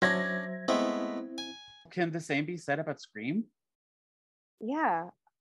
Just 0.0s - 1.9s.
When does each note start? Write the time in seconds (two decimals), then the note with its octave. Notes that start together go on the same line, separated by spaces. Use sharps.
0.02 F#3 C#4 D4 C5 E5 A5 G#6 A#6
0.68 G#3 A3 B3 C4 E4
1.38 G#5